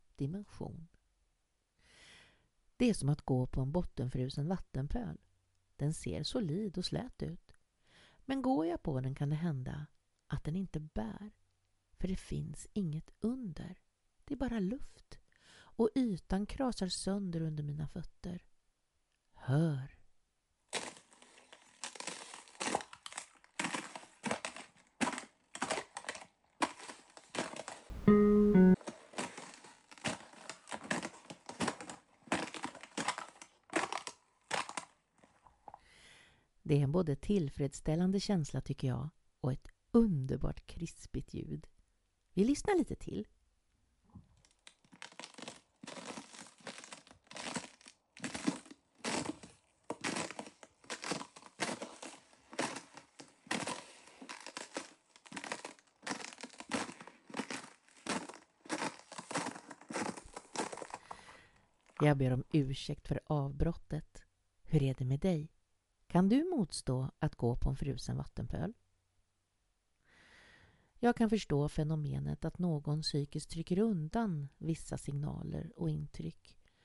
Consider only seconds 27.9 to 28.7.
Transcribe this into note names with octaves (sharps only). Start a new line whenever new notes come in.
G#3
F#3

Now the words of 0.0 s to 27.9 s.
dimension. Det är som att gå på en bottenfrusen vattenpöl. Den ser solid och slät ut. Men går jag på den kan det hända att den inte bär. För det finns inget under. Det är bara luft. Och ytan krasar sönder under mina fötter. Hör